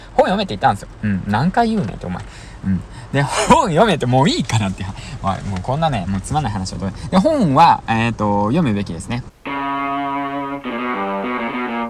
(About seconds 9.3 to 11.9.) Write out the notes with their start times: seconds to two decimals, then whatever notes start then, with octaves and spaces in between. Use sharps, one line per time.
9.47 C#3
10.65 B2
10.71 A#2
10.78 B2
10.94 G2
11.24 B2
11.39 A#2
11.49 C#3
11.54 B2
11.68 A#2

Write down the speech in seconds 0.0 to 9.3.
本読めって言ったんですよ。うん。何回言うねんって、お前。うん。で、本読めてもういいかなって。まあ、もうこんなね、もうつまんない話をで、本は、えっ、ー、と、読むべきですね。